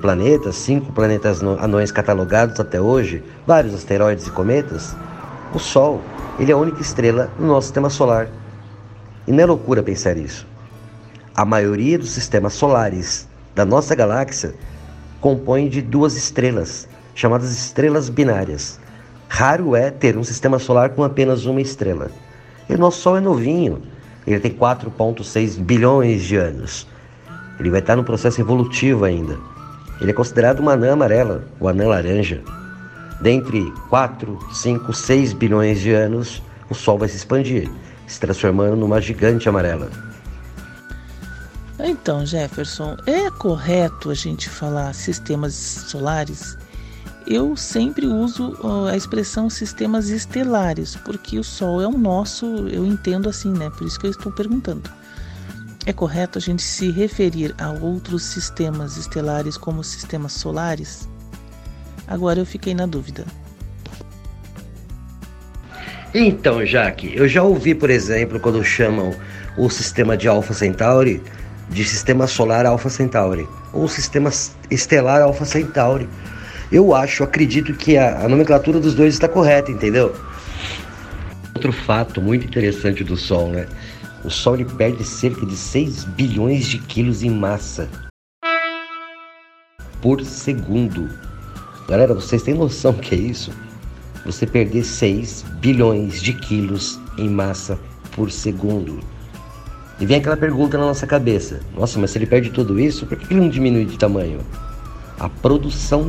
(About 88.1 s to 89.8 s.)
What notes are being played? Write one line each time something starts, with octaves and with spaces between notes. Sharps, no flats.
E4